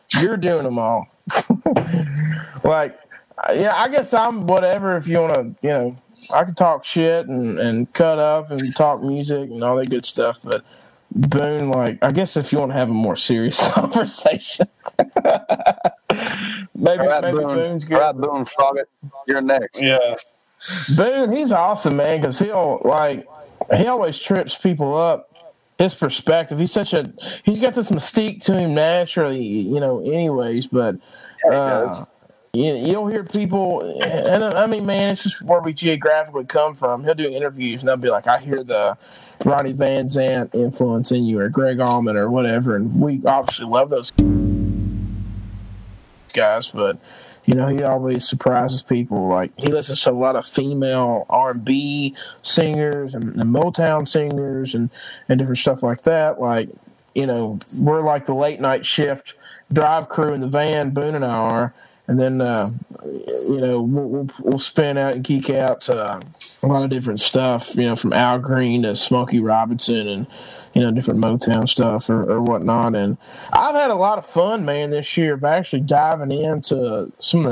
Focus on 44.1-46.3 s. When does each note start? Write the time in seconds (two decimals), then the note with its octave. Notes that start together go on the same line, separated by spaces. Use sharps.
44.18 G1 F#2 A2 D4